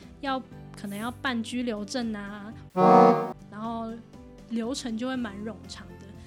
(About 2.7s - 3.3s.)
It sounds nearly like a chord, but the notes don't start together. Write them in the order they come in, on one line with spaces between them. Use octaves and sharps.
F#3 D#3 A#3 B3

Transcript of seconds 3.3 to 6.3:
然后流程就会蛮冗长的。